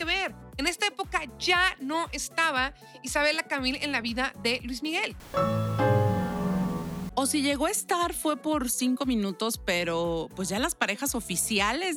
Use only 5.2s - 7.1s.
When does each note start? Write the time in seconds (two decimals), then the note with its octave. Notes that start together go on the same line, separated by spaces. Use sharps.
5.34 A2 E3 C#5 E6
5.79 G#2 B2 G3 D4 G#4 C5
6.10 F#1 E2 E3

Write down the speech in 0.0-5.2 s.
que ver. En esta época ya no estaba Isabela Camil en la vida de Luis Miguel.